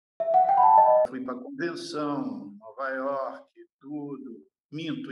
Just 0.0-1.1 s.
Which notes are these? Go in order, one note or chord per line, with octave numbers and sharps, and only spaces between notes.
E5
F#5
G5
B5
A5
D#5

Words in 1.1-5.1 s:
fui para convenção, Nova York, tudo. Minto,